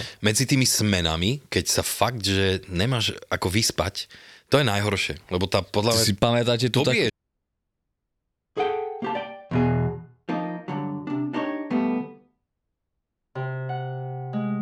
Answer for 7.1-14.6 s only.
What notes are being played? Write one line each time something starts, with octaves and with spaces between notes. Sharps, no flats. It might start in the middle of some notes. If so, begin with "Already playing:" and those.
G#4 A4 F#5 G5
A#3 G4 A5
D5 G5
E2 B2 G#4
F3 A#3 D#4
G2 D3 F#3
C3 D4
D4 D#4 G4 C5 C#5
D#2 B2 G3 A3 B3
C3
F#5
G#3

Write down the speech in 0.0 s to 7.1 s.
medzi tými smenami, keď sa fakt, že nemáš ako vyspať, to je najhoršie, lebo tá podľa si pamätáte tu tak...